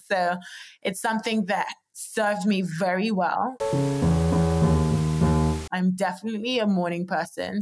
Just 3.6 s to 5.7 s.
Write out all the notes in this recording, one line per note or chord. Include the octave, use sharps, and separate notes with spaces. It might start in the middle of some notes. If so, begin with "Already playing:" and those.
Already playing: A4 C#5
C#3
E2
E2
D#2
D#2
D#2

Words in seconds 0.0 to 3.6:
So it's something that served me very well.